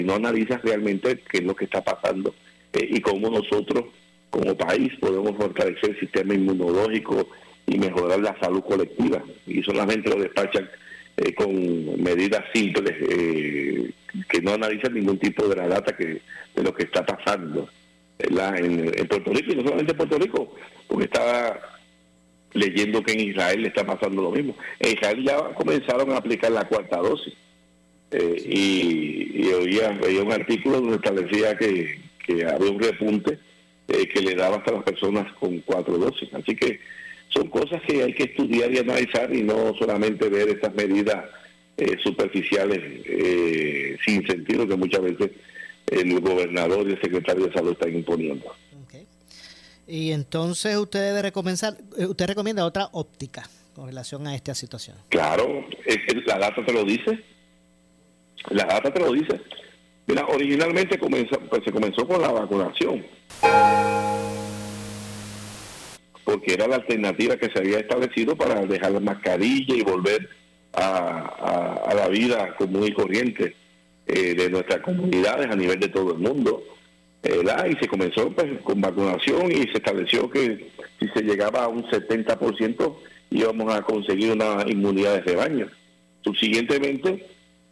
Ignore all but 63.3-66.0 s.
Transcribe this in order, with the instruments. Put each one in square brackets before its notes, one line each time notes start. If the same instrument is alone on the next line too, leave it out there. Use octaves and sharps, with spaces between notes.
[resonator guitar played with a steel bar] G#2 A#4 C5 G#5